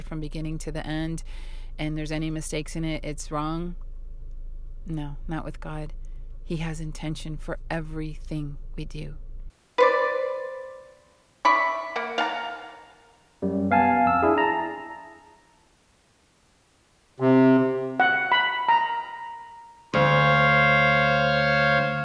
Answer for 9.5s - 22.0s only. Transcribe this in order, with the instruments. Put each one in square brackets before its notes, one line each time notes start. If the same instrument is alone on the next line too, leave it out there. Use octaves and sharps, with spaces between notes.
[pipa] B4 C5 D5
D5 E5 B5 C#6
A#3 F#5
F5 F#5 A5 A#5
[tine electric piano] F#2 G3
C2 B3 F5 G#5 A5
F2 E6
D4 E4 G#4
A5 A#5
[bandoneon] C3
[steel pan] F#5
B5
A#5
[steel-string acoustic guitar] D2 [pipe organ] C5 C#5 F5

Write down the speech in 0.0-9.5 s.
from beginning to the end and there's any mistakes in it, it's wrong. No, not with God. He has intention for everything we do.